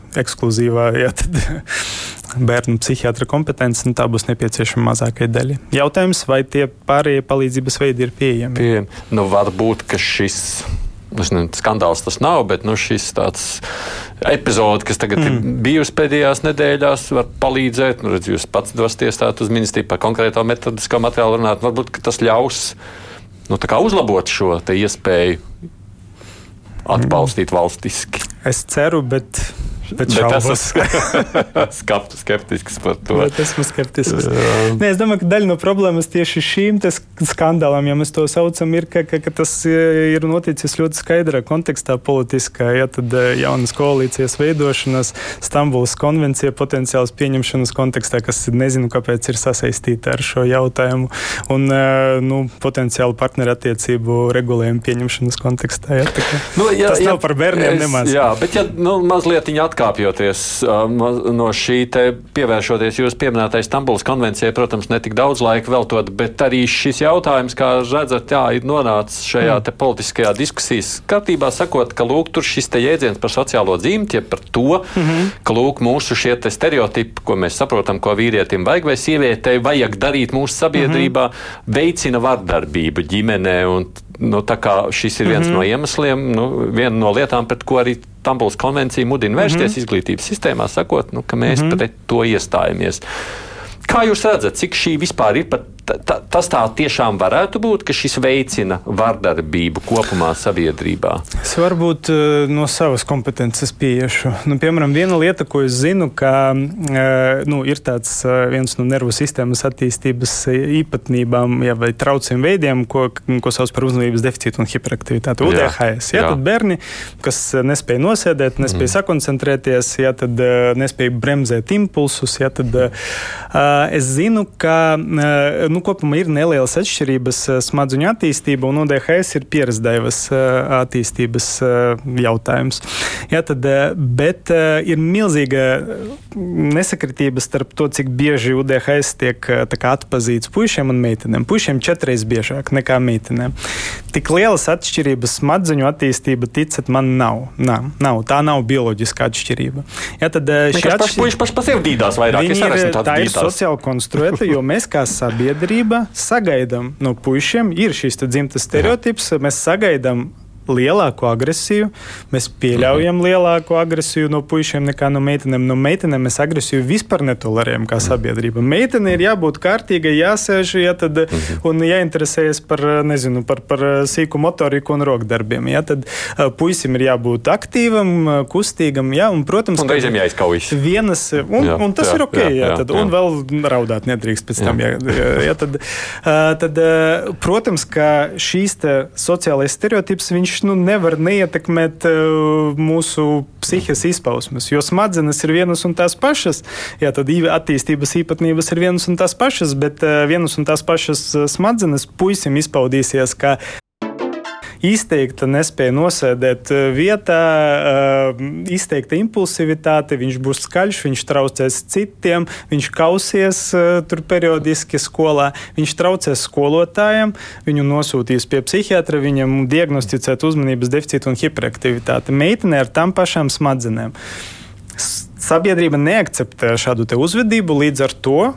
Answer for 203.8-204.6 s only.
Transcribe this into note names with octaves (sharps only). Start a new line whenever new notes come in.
C#3 A3 C#4 D4 E4 A4
C4 D4 F4 A#4 C5
E4 D#5
E5 A5 C6 F6 G6 A6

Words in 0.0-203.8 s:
ekskluzīvā, ja, tad bērnu psihiatra kompetence, nu, tā būs nepieciešama mazākai daļai. Jautājums, vai tie pārējie palīdzības veidi ir pieejami? Pieejami. Nu, varbūt, ka šis ne, skandāls tas nav, bet nu, šis tāds epizode, kas tagad mm. ir bijusi pēdējās nedēļās, var palīdzēt. Nu, redz, jūs pats dosieties uz ministriju par konkrēto metodisko materiālu runāt. Varbūt tas ļaus nu, uzlabot šo iespēju atbalstīt valstiski? Es ceru, bet Bet, bet esmu skeptisks par to. Bet esmu skeptisks. Nē, es domāju, ka daļa no problēmas tieši šīm skandālām, ja mēs to saucam, ir, ka, ka, ka tas e, ir noticis ļoti skaidrā kontekstā politiskā. Ja tad e, jaunas koalīcijas veidošanas, Stambulas konvencija potenciāls pieņemšanas kontekstā, kas nezinu, kāpēc ir sasaistīta ar šo jautājumu, un e, nu, potenciālu partnerattiecību regulējumu pieņemšanas kontekstā. Ja, kā, nu, jā, tas jā, nav par bērniem es, nemaz. Jā, bet ja nu, mazliet atkārt atkāpjoties no šī te pievēršoties jūsu pieminētai Stambulas konvencijai, protams, ne tik daudz laika veltot, bet arī šis jautājums, kā redzat, jā, ir nonācis šajā mm. politiskajā diskusijas kārtībā, sakot, ka lūk, tur šis jēdziens par sociālo dzimti, ja par to, mm -hmm. ka lūk, mūsu šie stereotipi, ko mēs saprotam, ko vīrietim vajag vai sievietei vajag darīt mūsu sabiedrībā, mm -hmm. veicina vardarbību ģimenē. Un, nu, šis ir viens mm -hmm. no iemesliem, nu, viena no lietām, pret ko arī Stambulas konvencija mudina vērsties mm -hmm. izglītības sistēmā, sakot, nu, ka mēs mm -hmm. pret to iestājamies. Kā jūs redzat, cik šī vispār ir pat ta, tas tā tiešām varētu būt, ka šis veicina vardarbību kopumā sabiedrībā? Es varbūt uh, no savas kompetences pieiešu. Nu, piemēram, viena lieta, ko es zinu, ka uh, nu, ir tāds uh, viens no nervu sistēmas attīstības īpatnībām ja, vai traucējuma veidiem, ko, ko sauc par uzmanības deficītu un hiperaktivitāti. UDHS. Ja, tad bērni, kas nespēja nosēdēt, nespēja mm. sakoncentrēties, ja, tad nespēja bremzēt impulsus, ja, tad es zinu, ka nu, kopumā ir nelielas atšķirības eh, smadzeņu attīstība, un ODHS ir pieredzējis eh, attīstības eh, jautājums. Jā, tad, bet ir milzīga nesakritība starp to, cik bieži UDHS tiek atpazīts puišiem un meitenēm. Puišiem četreiz biežāk nekā meitenēm. Tik lielas atšķirības smadzeņu attīstība, ticat man, nav. nav, nav. Tā nav bioloģiska atšķirība. Jā, tad šī atšķirība paši par sevi dīdās vairāk. Ir, tā ir sociāli konstruēta, jo mēs kā sabiedrība sagaidām no puišiem, ir šīs dzimtas stereotips, mēs sagaidām lielāku agresiju. Mēs pieļaujam mhm. lielāku agresiju no puikiem nekā no meitenēm. No meitenēm mēs agresiju vispār netolerējam kā sabiedrība. Meitene ir jābūt kārtīgai, jāsēž ja, tad, mhm. un jāinteresējas par, nezinu, par, par sīku motoriku un rokdarbiem. Ja, tad puisim ir jābūt aktīvam, kustīgam. Ja, un, protams, un reizēm jāizkaujas. Vienas, un, jā, un tas jā, ir ok. Jā, jā, tad, jā. Un vēl raudāt nedrīkst pēc tam. Jā. Jā, jā, tad, tad, protams, ka šīs sociālais stereotips viņš viņš nu, nevar neietekmēt uh, mūsu psihiskās izpausmes, jo smadzenes ir vienas un tās pašas. Jā, tad attīstības īpatnības ir vienas un tās pašas, bet uh, vienas un tās pašas uh, smadzenes puisim izpaudīsies kā